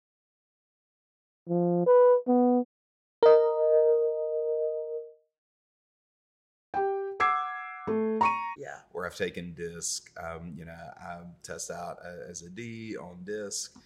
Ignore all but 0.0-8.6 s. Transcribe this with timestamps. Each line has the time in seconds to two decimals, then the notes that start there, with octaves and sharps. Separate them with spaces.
1.48 F3
1.87 B4
2.27 B3
3.23 A#4 D#5
6.74 G4 G5
7.20 F#5 D6 E6 G#6 C7
7.87 A3
8.21 A#5 C#6 D#7